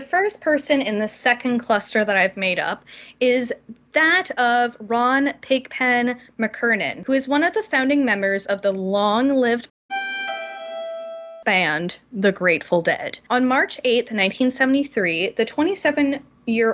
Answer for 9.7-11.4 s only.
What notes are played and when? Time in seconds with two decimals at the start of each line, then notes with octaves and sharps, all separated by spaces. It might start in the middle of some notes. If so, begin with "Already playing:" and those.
9.91 G5
10.27 E5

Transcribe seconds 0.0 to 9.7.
first person in the second cluster that I've made up is that of Ron Pigpen McKernan, who is one of the founding members of the long lived